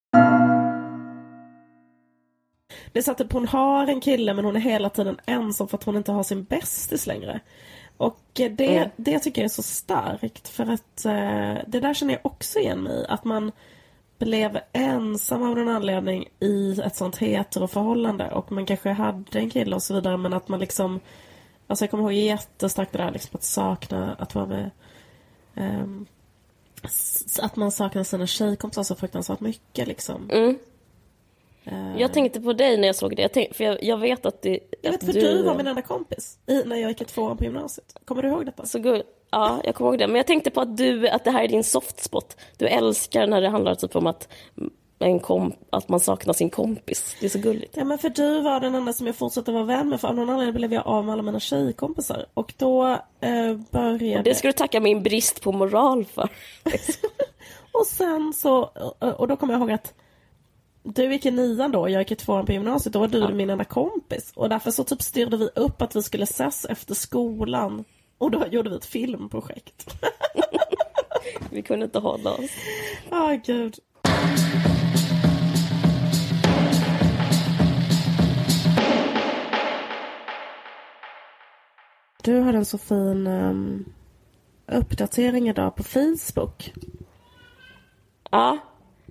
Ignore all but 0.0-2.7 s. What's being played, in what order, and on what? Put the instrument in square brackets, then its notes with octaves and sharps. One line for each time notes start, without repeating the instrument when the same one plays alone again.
[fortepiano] B2 F6 [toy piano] D#4 F5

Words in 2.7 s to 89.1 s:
Det är så att typ hon har en kille men hon är hela tiden ensam för att hon inte har sin bästis längre. Och det, mm. det tycker jag är så starkt för att eh, det där känner jag också igen mig Att man blev ensam av någon anledning i ett sånt heteroförhållande och man kanske hade en kille och så vidare men att man liksom Alltså jag kommer ihåg jättestarkt det där liksom att sakna att vara med um, Att man saknar sina tjejkompisar så fruktansvärt mycket liksom. Mm. Uh, jag tänkte på dig när jag såg det. Jag tänkte, för jag, jag, vet att, det, jag vet, för du... du var min enda kompis i, när jag gick i tvåan på gymnasiet. Kommer du ihåg detta? Så good. Ja, jag kommer ihåg det. Men jag tänkte på att, du, att det här är din soft spot. Du älskar när det handlar typ om att, en kom, att man saknar sin kompis. Det är så gulligt. Ja, men för du var den enda som jag fortsatte vara vän med. För av någon anledning blev jag av med alla mina tjejkompisar. Och då eh, började... Och det ska du tacka min brist på moral för. och sen så... Och då kommer jag ihåg att du gick i nian då, jag gick i tvåan på gymnasiet. Då var du ja. min enda kompis. Och därför så typ styrde vi upp att vi skulle ses efter skolan. Och då gjorde vi ett filmprojekt. vi kunde inte hålla oss. Ja, oh, gud. Du hade en så fin um, uppdatering idag på Facebook. Ja.